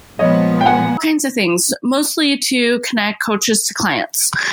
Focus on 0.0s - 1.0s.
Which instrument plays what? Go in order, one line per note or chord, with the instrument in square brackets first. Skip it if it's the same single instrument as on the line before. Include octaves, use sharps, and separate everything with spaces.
[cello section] A#2 F3 G#3 B3 [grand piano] C#5 D#5
[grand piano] G5
F#5 G#5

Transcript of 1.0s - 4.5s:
kinds of things, mostly to connect coaches to clients